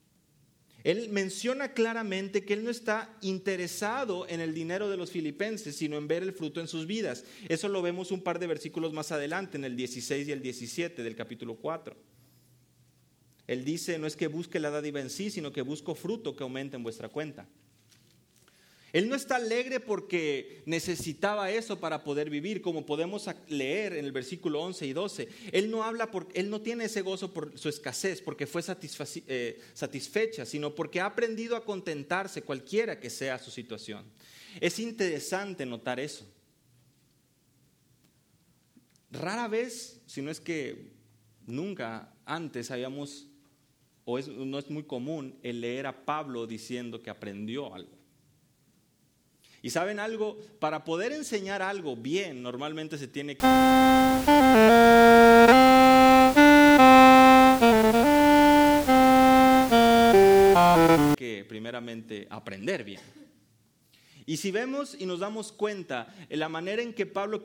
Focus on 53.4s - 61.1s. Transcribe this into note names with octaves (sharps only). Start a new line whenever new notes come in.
C4
D4
C4
A3
A#3
A#3
C4
D4
C4
A#3
A3
A3
A#3
D4
C4
A#3
G3
F3
E3
E3
D3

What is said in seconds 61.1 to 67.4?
que primeramente aprender bien. Y si vemos y nos damos cuenta, la manera en que Pablo